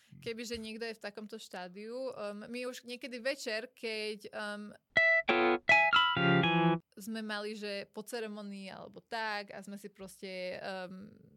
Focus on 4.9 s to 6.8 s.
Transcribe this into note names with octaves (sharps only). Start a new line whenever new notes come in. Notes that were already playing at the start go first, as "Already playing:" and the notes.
E5
B3 F4 A4 C#5 G5
E5 G#5
B5 E6 F6
C#3 F3 G4 F5
E3 F3 G#5